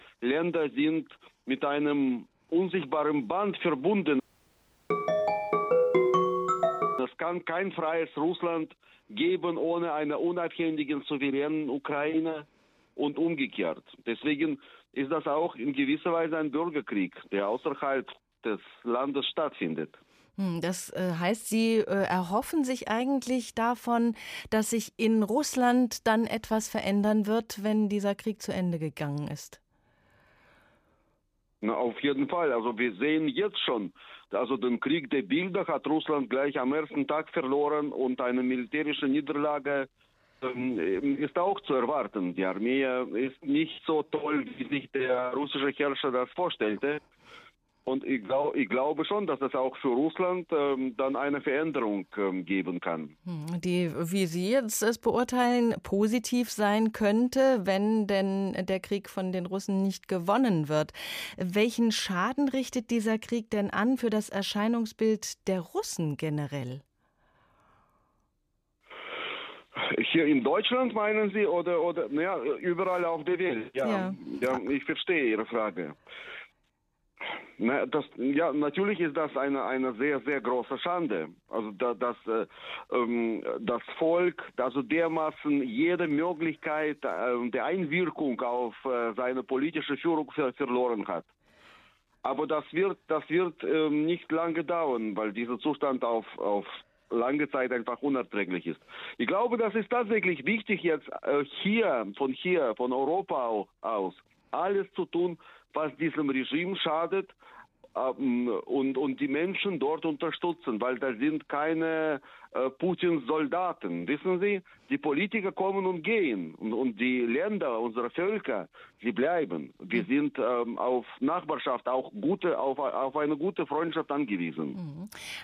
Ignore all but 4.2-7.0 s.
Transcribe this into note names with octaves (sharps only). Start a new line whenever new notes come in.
G#4
D#5
G#5
G#4
B4
F#4
C#6
E6
E5
G#4